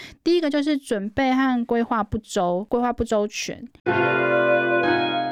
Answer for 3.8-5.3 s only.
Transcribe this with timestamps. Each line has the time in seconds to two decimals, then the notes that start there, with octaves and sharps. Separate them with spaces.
3.86 C3 A3 F4 B4
4.04 D5
4.83 D#4 F5 F#5 G#5